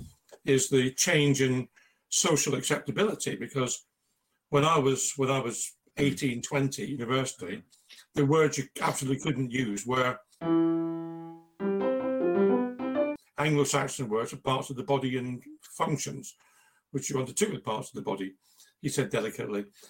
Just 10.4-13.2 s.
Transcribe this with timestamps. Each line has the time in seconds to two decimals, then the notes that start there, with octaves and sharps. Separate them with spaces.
10.41 E3 E4
11.60 G3 G4
11.80 C4 C5
12.00 C4 C5
12.20 F3 F4
12.34 G3 G4
12.49 B3 B4
12.79 C4 C5
12.95 D4 D5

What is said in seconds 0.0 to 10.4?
is the change in social acceptability because when I was when I was 18, 20, university, the words you absolutely couldn't use were